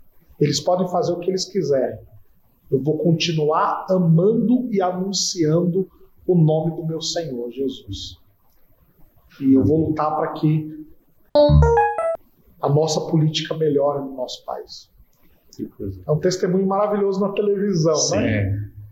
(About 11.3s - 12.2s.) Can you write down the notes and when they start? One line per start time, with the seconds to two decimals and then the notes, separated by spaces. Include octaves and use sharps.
11.35 D4
11.49 D2
11.62 A#4
11.77 G#5
11.98 E5